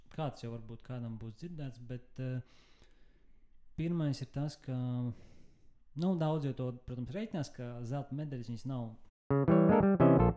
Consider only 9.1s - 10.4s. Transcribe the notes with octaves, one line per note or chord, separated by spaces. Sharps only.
C#3
E3 G3 C#5
G#3 A#3 D4 A4 A#4
G3
C3 E3 C#4 D#5 E5
A#1 F4 A4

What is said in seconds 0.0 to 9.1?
Kāds jau varbūt kādam būs dzirdēts, bet uh, pirmais ir tas, ka nu, daudz jau to, protams, reiķinās, ka zelta medaļas viņas nav